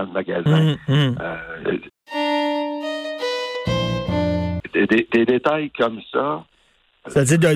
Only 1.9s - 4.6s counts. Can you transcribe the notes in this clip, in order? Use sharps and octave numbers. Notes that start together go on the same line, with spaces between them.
D4 A#5
D#5
B4
A#1 E3 C5
F2 A2 F3 D4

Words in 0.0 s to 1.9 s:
le magasin. Hum, hum. Euh,